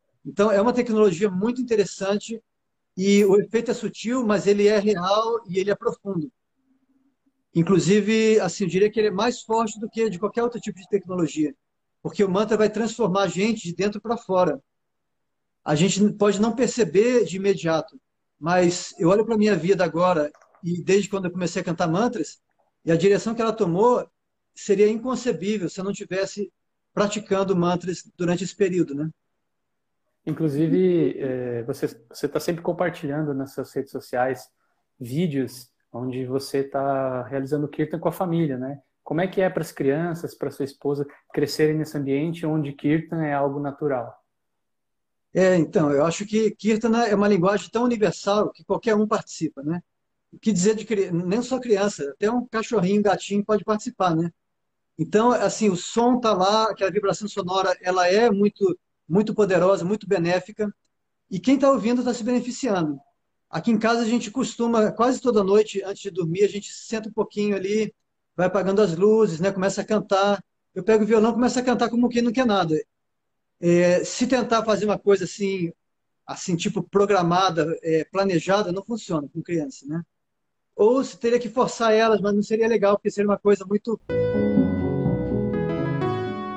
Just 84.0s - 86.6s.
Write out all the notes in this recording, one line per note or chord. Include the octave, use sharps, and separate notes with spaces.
A1 B4
G#2 G#3 C#4
F#2
C#3 F#3
B1
B2 G#3
E2 G#4
E4
C#3 E3
E4
A2 F#4
G#3 D4